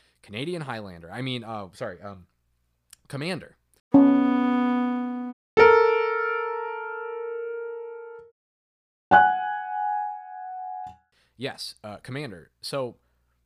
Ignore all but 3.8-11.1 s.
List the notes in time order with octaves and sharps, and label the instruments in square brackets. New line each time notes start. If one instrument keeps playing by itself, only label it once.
[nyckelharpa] B3 [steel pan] C#4
[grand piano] A4 A#4
[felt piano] F#5 G#5 F#6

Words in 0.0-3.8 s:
Canadian Highlander. I mean, uh, sorry, um, Commander.